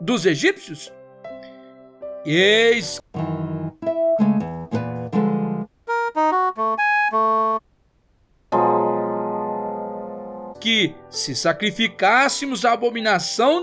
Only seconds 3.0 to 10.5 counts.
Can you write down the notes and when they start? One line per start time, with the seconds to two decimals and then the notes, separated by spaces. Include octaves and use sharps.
3.14 F#2 D#3 E3
3.82 E4 E5
4.19 C#3 E3 G#3 A3
4.40 E2
4.71 E2 A#2 B3 G#4 B4 D5
5.12 D3 F3 G3 G#3 A4 B4
5.88 A#4
6.16 D#4
6.32 F#4
6.57 A3
6.78 G#5
7.12 A3
8.52 B2 F3 F#3 G#3